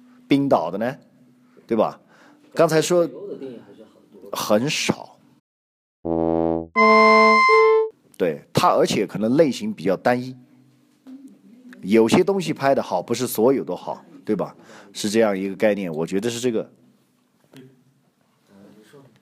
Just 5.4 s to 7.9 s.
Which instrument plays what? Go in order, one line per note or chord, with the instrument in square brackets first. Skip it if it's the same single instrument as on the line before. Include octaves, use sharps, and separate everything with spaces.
[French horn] E2
[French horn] A3 [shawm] C6
[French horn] A4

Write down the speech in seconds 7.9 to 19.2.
对它，而且可能类型比较单一，有些东西拍的好，不是所有都好，对吧？是这样一个概念，我觉得是这个。